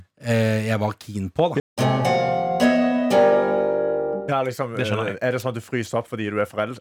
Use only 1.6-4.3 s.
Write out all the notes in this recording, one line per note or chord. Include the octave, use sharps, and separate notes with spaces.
A2 C3 G#3 A3 C#4
D#2 F3 F5 F#5
B3 C#5 D#5 E5
D2 G3 C#4 F4 A#4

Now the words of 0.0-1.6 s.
Eh, jeg var keen på, da.